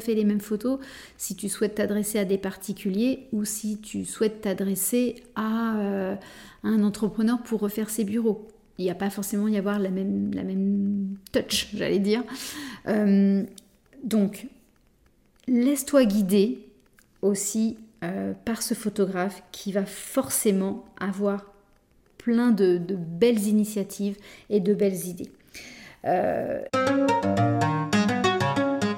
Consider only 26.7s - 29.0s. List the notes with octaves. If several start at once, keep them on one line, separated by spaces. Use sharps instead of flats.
C4
C#4
A#4
G2
A#2
D#3
G#3
B3
F#4
C#3
C#4
G#3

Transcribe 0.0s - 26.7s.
fait les mêmes photos si tu souhaites t'adresser à des particuliers ou si tu souhaites t'adresser à, euh, un entrepreneur pour refaire ses bureaux. Il n'y a pas forcément y avoir la même, la touch, j'allais dire. Euh, donc, laisse-toi guider aussi euh, par ce photographe qui va forcément avoir plein de belles initiatives et de belles idées. Euh,